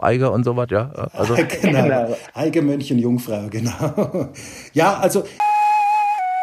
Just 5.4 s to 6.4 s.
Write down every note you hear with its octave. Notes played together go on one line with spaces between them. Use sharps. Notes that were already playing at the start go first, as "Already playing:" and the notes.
Already playing: G#5
G#5
F#5